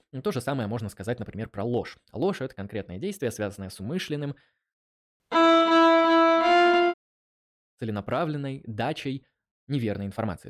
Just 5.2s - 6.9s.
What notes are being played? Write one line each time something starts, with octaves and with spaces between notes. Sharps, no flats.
E4
E4
E4
F4